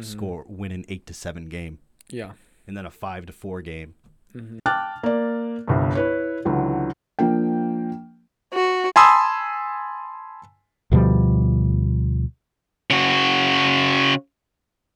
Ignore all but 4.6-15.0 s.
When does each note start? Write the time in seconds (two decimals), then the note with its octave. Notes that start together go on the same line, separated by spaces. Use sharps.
4.66 G5 A5 D6 F6 F#6 A6
5.03 A#3 D5
5.68 G1 C2 G2
5.95 E4 B4 C#5
6.45 C#2 D3 E3 F#3
7.19 F3 A#3 D4 G5
8.53 F#4
8.96 G#5 A5 B5 C6 D#6 E6
10.92 D2 B2 F3 G3
12.90 C#3 F#4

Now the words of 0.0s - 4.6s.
score win an 8 to 7 game Yeah. and then a 5 to 4 game Mm-hmm.